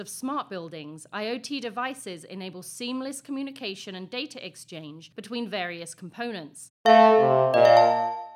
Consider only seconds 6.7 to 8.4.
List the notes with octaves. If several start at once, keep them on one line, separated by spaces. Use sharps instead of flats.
A3 F5
C3
A#2 D#5
F5
A5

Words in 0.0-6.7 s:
of smart buildings, IoT devices enable seamless communication and data exchange between various components,